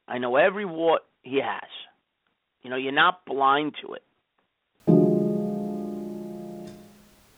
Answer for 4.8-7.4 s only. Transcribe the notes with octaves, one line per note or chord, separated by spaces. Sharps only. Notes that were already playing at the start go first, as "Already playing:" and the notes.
D3 F3 F#3 G#3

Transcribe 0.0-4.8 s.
I know every wart he has. You know, you're not blind to it.